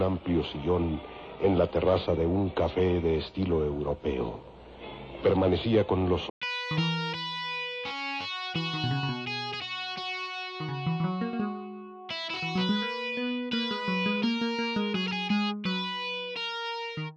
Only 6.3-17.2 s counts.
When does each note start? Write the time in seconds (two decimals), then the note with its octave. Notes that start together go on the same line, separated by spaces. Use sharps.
6.43 B4
6.71 D#3
6.78 E3 A#4
7.14 B4
7.85 C#4
8.21 F#4
8.55 E3 F#4
8.74 D#3
8.84 B2
8.91 C#3
9.03 C#3
9.09 B2
9.27 G#4
9.53 G#4
9.62 F#4
9.98 F#4
10.60 D#3
10.68 C#3
10.86 E3
11.00 E3
11.04 F#3
11.21 A#3
11.33 A#3
11.39 G#3
12.11 E4
12.30 E4
12.34 F#4
12.42 E3
12.55 F#3 B4
12.69 G#3
12.82 A#3
13.17 B3
13.52 A#3 B4
13.71 G#3
13.88 F#3
14.06 G#3
14.23 A#3 A#4
14.41 A#3
14.59 A#3
14.76 G#3
14.94 F#3 G#4
15.08 A#4
15.12 G#4
15.30 G#3 G#4
15.65 F#3 B4
16.36 A#4
16.97 D#3